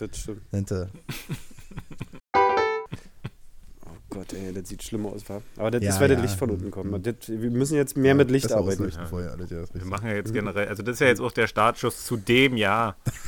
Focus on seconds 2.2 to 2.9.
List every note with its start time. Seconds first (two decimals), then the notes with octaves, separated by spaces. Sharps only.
2.34 G4 B4 G5 B5
2.49 G4
2.57 A4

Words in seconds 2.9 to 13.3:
Gott, ey, das sieht schlimmer aus. wa? Aber das Ja, ist, weil das ja. Licht von unten kommt. Das, wir müssen jetzt mehr mit Licht arbeiten. Ja. vorher, alles, ja, Wir machen ja jetzt generell. Also, das ist ja jetzt auch der Startschuss zu dem Jahr.